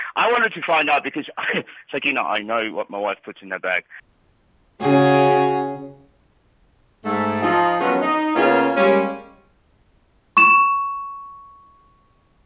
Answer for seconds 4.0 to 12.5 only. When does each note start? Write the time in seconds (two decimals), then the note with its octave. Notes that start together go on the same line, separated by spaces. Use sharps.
4.81 C#3 C#4 F#4 G#4
7.05 G#2 A3
7.42 F3 D#4
7.80 D#3 F3 F#3 G#3 B3 C#4
8.01 D#4
8.35 C#3 A#3 B3 C#4 F4
8.76 G3 G#3 A#3 C#4
10.37 C#6 E7